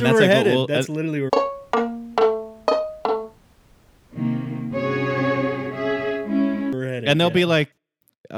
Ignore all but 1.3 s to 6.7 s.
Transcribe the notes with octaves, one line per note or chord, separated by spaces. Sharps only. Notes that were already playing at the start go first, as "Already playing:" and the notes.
C#5
A#3
A3
D#5
A3
C3 D#3 A#3
G2 C3 C#4 F#4 G#4 C#5
C#4 G#4 E5
G#3 C#4 E4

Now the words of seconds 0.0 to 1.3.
And where that's we're like headed. we'll- that's literally where